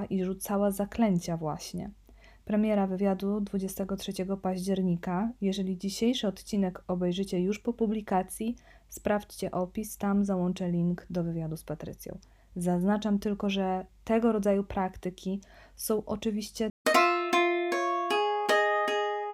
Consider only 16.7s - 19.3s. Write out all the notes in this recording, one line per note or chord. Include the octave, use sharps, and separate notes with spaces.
D#5
F4 E5
F4
C#5
G#4
G#4 D#5
G#4